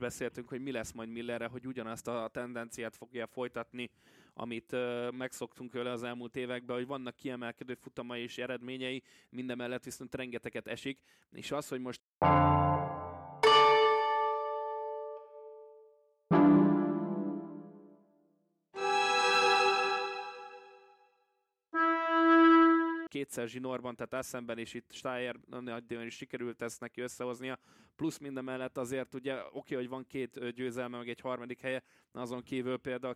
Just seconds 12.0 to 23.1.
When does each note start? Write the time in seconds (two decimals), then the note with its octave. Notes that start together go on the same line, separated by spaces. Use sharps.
12.22 F2 D3 C#5 F5
13.43 A4 D5
16.31 E3 G3 G#3 D4 E4 F4
18.78 G4 B4 G#5 E6
21.75 E4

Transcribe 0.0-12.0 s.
beszéltünk, hogy mi lesz majd Millerre, hogy ugyanazt a tendenciát fogja folytatni, amit megszoktunk vele az elmúlt években, hogy vannak kiemelkedő futamai és eredményei, minden mellett viszont rengeteget esik, és az, hogy most